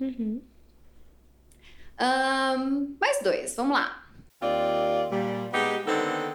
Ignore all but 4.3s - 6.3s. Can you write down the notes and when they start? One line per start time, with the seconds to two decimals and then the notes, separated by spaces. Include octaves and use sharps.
4.42 D#2 C4 F4 D5
5.11 A#2 G3
5.53 G#3 B3 D#4 G4
5.87 D3 D#3 B3 C4 D#4 A4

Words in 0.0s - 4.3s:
Uhum. Um, mais dois, vamos lá.